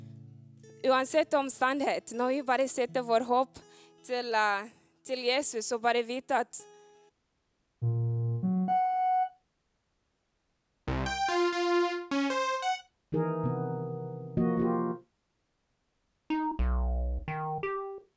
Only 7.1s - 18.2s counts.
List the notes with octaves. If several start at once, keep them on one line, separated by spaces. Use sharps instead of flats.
A#2
F#3
F#5
C2
G5
F4
F4
C#4
C5
F#5
D#3 E3 D#4 G#4 A#4
C3 B3
F3 A#3 F#4 D#5
A#3 F4 G4
D#4
B1
D#3
G4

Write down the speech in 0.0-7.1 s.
Oavsett omständighet, när vi bara sätter vår hopp till, uh, till Jesus och bara vet att